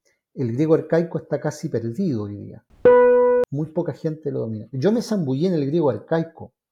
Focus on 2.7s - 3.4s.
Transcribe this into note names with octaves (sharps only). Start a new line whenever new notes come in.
B4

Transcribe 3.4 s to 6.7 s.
Muy poca gente lo domina. Yo me zambullí en el griego arcaico